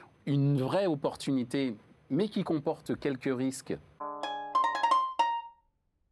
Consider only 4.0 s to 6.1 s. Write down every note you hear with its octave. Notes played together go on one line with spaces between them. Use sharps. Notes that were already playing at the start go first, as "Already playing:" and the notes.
Already playing: D3 G#3
G#5
C6
A#5
G#5
A#5
C6
A#5